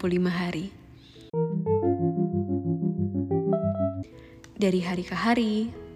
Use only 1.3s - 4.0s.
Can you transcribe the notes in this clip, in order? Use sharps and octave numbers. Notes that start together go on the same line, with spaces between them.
E3 A#4
G3
G2 A4
C#4 F4
E3
G3
G2
C#4
E3
G3
G2
C#4
E3 G4
G3
E5
G2
E5
C#4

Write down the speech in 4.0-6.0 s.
Dari hari ke hari,